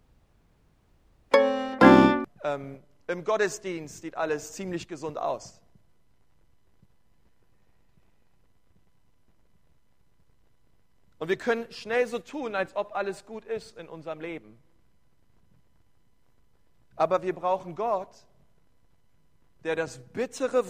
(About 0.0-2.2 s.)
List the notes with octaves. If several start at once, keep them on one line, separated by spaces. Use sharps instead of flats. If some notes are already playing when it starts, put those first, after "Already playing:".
A3 C4 C#5
C2 A#3 C#4 D4 F#4 C5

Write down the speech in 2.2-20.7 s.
ähm, im Gottesdienst sieht alles ziemlich gesund aus. Und wir können schnell so tun, als ob alles gut ist in unserem Leben. Aber wir brauchen Gott, der das bittere